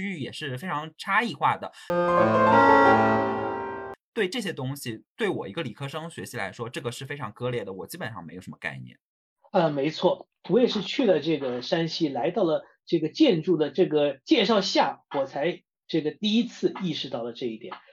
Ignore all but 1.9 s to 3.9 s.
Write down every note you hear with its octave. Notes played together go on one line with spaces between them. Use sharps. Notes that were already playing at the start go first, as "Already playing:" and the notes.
Already playing: F3
C6
A2 C#5 C#6
C5 C6
A5
C#4 A#4 A#5
A4 A5
A2 G4 G5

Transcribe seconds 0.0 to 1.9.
域也是非常差异化的，